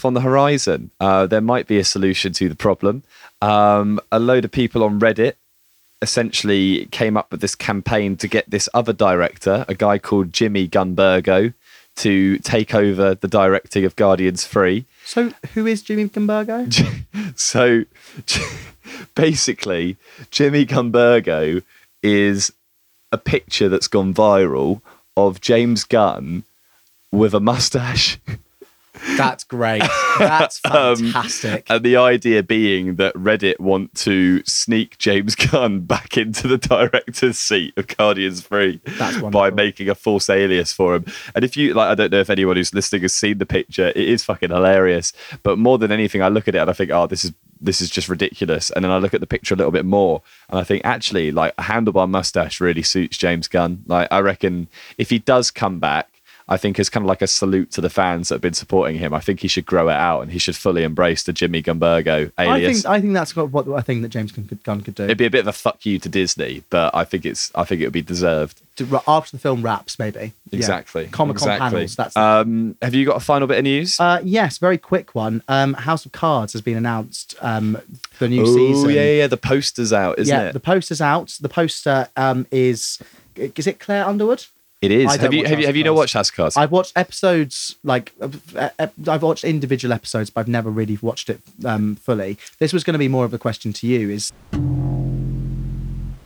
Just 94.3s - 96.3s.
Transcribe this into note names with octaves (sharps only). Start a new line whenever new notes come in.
F1 D3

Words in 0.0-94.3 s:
on the horizon. Uh, there might be a solution to the problem. Um, a load of people on Reddit essentially came up with this campaign to get this other director, a guy called Jimmy Gunbergo, to take over the directing of Guardians Three. So, who is Jimmy Gumbergo? so basically, Jimmy Gumbergo is a picture that's gone viral of James Gunn with a mustache. That's great. That's Um, fantastic. And the idea being that Reddit want to sneak James Gunn back into the director's seat of Guardians 3 by making a false alias for him. And if you like, I don't know if anyone who's listening has seen the picture, it is fucking hilarious. But more than anything, I look at it and I think, oh, this is this is just ridiculous. And then I look at the picture a little bit more and I think actually like a handlebar mustache really suits James Gunn. Like I reckon if he does come back, I think is kind of like a salute to the fans that have been supporting him. I think he should grow it out and he should fully embrace the Jimmy Gumbergo I alias. think I think that's what I think that James Gunn could, do. It'd be a bit of a fuck you to Disney, but I think it's I think it would be deserved. To- after the film wraps, maybe. Yeah. Exactly. Comic Con exactly. panels. That's Um, have you got a final bit of news? uh, yes, very quick one. Um, House of Cards has been announced. Um, the new oh season. yeah, yeah, yeah. The poster's out, isn't yeah, it? the poster's out. The poster um, is is it Claire Underwood? It is. Have you have you have you not watched House of Cards? I've watched episodes like uh, uh, I've watched individual episodes, but I've never really watched it um, fully. This was going to be more of a question to you: is